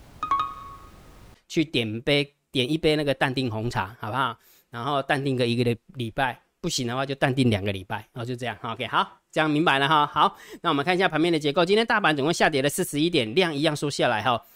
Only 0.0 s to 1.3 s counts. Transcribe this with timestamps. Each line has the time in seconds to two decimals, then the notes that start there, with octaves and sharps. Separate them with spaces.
0.23 D#6
0.31 C#6
0.40 D#6